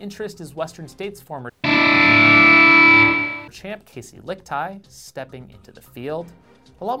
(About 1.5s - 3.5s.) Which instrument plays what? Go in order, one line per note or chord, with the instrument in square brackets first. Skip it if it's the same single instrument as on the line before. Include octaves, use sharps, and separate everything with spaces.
[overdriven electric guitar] D4 E4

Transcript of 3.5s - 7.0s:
champ Kaci Lickteig stepping into the field. A lot